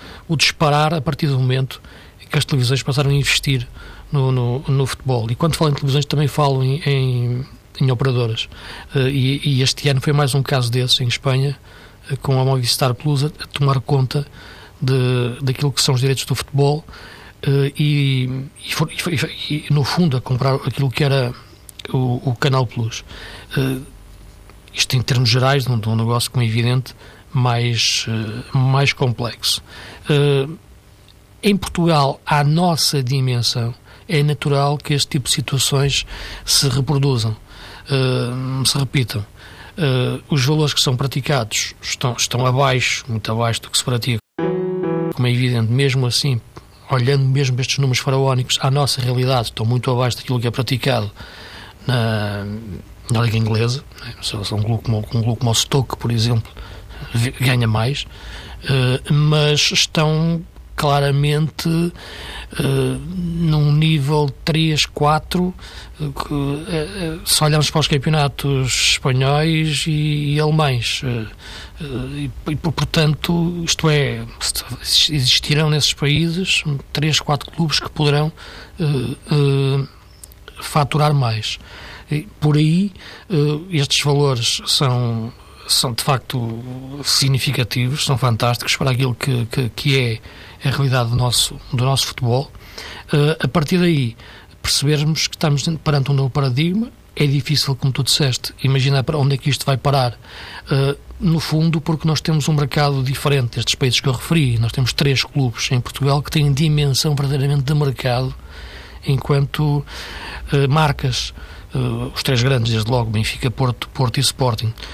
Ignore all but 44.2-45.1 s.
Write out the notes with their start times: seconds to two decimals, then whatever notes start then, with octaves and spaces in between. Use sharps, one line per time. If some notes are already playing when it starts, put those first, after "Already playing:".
44.38 E3
44.43 F#3
44.83 E3